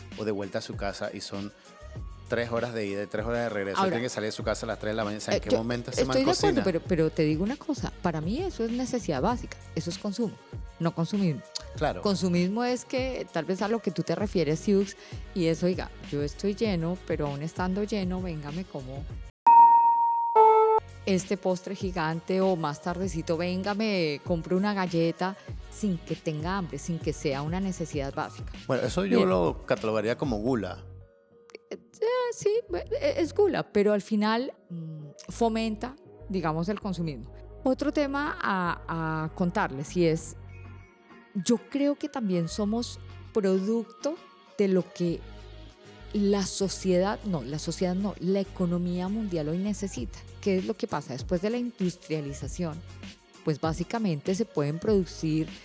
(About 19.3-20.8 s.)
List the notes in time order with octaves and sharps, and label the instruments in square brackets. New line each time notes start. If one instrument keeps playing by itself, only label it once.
[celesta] A#5
[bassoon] A4